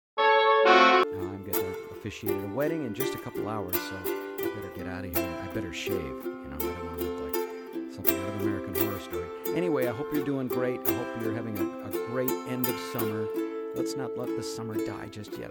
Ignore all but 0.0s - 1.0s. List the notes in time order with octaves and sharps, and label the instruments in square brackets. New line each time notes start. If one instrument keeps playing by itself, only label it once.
[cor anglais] A4 [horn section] C#5
[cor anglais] A3 [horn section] C4 F4 F#4